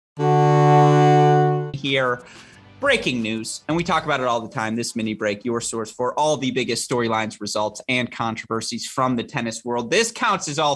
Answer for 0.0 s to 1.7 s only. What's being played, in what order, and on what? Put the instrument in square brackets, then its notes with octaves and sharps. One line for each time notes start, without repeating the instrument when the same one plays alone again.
[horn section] D3 F#4